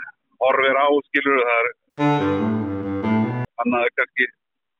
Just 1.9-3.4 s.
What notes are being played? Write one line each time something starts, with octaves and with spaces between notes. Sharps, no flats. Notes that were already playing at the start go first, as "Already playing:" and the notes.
D3
G2
A2
G2
G2
A2
B2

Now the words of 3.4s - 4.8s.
annað kannski